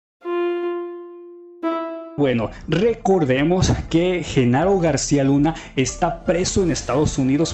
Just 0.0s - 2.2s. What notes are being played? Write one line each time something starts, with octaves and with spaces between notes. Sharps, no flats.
F4
E4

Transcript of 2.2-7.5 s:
bueno, recordemos que Genaro García Luna está preso en Estados Unidos